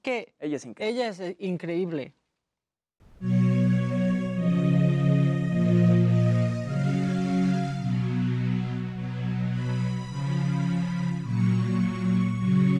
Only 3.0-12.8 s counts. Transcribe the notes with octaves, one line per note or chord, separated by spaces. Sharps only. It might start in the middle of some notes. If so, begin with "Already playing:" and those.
B2 F#3 C#5
C#3 F3 D#5
A#2 F3
D#5
C#3 F#3 F5
B2 F#3
B2 F#3
B5
C#3 F3
A#2 F#3 C#6
C#3 F#3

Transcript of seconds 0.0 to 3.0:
que ella es increíble. Ella es increíble.